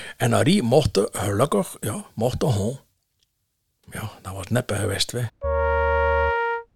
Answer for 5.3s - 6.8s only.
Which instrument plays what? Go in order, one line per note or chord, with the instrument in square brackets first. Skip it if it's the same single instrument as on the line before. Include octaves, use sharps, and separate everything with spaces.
[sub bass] D2 [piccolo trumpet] A#4 [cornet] C#5